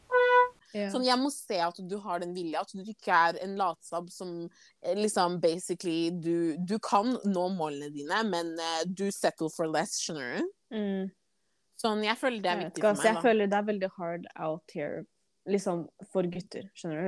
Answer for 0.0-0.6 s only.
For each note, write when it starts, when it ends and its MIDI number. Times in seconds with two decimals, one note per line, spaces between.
0.13 0.39 71